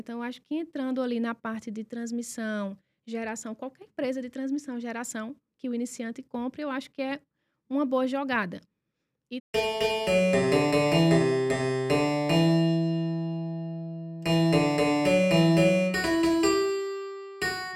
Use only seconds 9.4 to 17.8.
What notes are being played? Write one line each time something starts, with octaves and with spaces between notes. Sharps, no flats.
A3
A3
F#3
C3
D3
D3
E3
C3
C3
D3
E3
E3
D3
D3
F#3
E3
F#3
F#4
E4
E4
G4
F#4